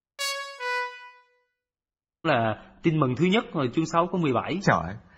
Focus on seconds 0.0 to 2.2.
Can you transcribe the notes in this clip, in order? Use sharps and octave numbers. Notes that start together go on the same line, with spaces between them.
C#5
B4